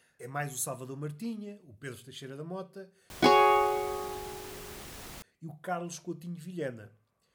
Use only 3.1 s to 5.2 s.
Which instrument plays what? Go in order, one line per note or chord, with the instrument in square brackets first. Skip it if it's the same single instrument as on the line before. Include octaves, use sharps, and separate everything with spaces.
[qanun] F#4 G#4 C#5